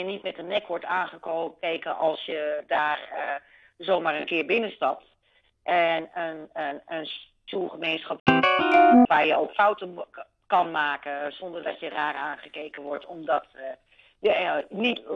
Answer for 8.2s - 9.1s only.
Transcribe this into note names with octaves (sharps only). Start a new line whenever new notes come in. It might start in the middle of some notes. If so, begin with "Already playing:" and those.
E3 C4 G4
F#4 C#5 D5
D#4 F4 F#4
F5 D7
B3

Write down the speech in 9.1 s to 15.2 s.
waar je ook fouten kan maken zonder dat je raar aangekeken wordt, omdat ja, niet,